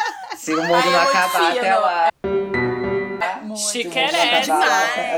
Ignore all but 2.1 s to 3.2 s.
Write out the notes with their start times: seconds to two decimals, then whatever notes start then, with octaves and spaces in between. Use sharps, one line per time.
2.24 G3
2.54 B2 B6
2.84 G3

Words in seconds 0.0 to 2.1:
se o mundo Ai, não acabar até lá.